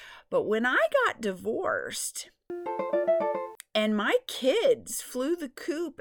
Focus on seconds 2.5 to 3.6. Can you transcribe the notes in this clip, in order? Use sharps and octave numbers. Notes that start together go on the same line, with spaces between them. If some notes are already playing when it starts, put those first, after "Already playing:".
Already playing: F4
A4 C5
C5
F4 D5
E5
A4 D5
C5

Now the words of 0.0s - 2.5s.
But when I got divorced,